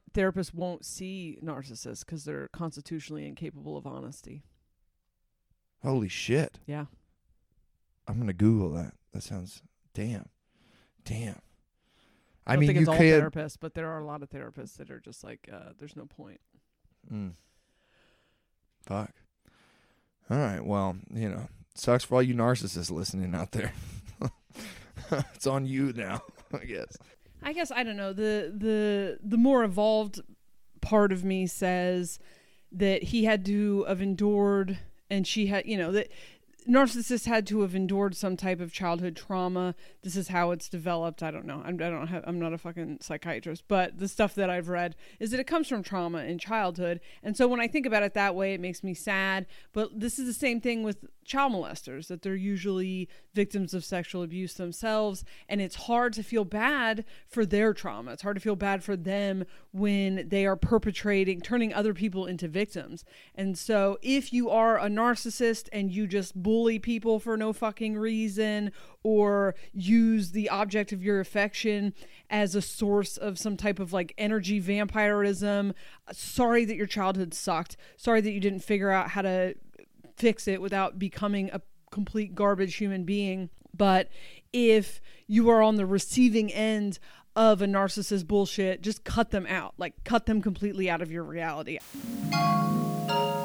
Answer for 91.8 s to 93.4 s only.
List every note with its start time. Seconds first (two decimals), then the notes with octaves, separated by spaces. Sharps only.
91.94 C#4
92.04 A#3
92.14 G#3
92.23 D#3
92.32 F3 F5 G#5 C#6 F6
92.42 G#3
92.52 F3
92.61 G#3
92.70 A#3
93.08 G#4 C#5 A#5 F6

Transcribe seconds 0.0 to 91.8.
therapists won't see narcissists because they're constitutionally incapable of honesty Holy shit! yeah I'm gonna Google that. That sounds damn, damn. I, I, mean, think you it's all could. therapists but there are a lot of therapists that are just like uh, there's no point Mm. Fuck. All right. Well, you know, sucks for all you narcissists listening out there. it's on you now, I guess. I guess I don't know. The the the more evolved part of me says that he had to have endured and she had, you know, that narcissists had to have endured some type of childhood trauma. This is how it's developed. I don't know. I'm, I don't have. I'm not a fucking psychiatrist, but the stuff that I've read is that it comes from trauma in childhood. And so when I think about it that way, it makes me sad. But this is the same thing with child molesters that they're usually victims of sexual abuse themselves and it's hard to feel bad for their trauma. It's hard to feel bad for them when they are perpetrating turning other people into victims. And so if you are a narcissist and you just bully people for no fucking reason or use the object of your affection as a source of some type of like energy vampirism sorry that your childhood sucked. Sorry that you didn't figure out how to fix it without becoming a complete garbage human being. But if you are on the receiving end of a narcissist bullshit, just cut them out. Like cut them completely out of your reality.